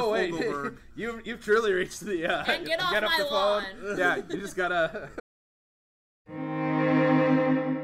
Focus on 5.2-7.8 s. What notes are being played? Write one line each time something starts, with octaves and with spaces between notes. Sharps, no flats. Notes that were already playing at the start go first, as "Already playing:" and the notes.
D#3 C4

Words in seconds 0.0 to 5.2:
Oh wait, Fogelberg. you you've truly reached the uh, And get off up my the phone. lawn. Yeah, you just gotta.